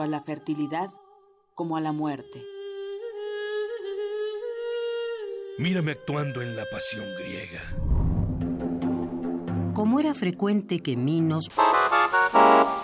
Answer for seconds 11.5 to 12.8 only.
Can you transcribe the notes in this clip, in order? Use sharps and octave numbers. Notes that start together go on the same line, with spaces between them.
D#4 E4 G#4 A4 C5 C#5
F#4 G#4 B4 C5 D5 E5
F4 G#4 D5 F5 A5 C#6
F#4 A#4 C#5 F#5
G#3 A#3 C#4 E4 G4 A#4
G4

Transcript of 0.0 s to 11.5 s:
a la fertilidad como a la muerte. Mírame actuando en la pasión griega. Como era frecuente que Minos